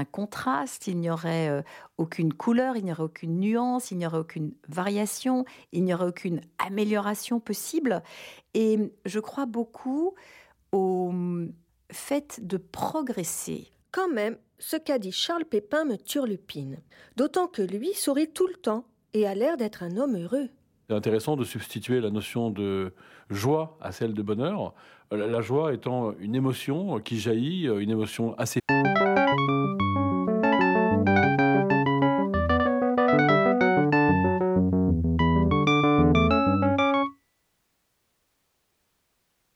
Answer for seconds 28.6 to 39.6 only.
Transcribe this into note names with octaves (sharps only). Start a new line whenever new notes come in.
C#3 A5
G3 G5
E5
G3
F#5
C#4 G5
B5
C#3
C#6
C#3 D6
G3
G2 C#6
C#4
F#3
A3
C#4 A5
B5
F#3 A5
A3
G2
G3 G5
F#5
C#3 G5
C#3 G5
G3
C#3 A5
C#3 B5
C#4 B5
G3
E2 D5
B3 D5
D5
B3 C#5
B3
B3 D5
E5
D3
F#5
G3 E5
B3
F#3 F#5
D3
D3 A5
F#2
F#3
F#3
F#2
F#2
E2
E2
E2 B5
G3
D3 C#6
D3 D6
D3
E2
A3 D6
C#4 E6
G2
C#4
C#4 D6
C#6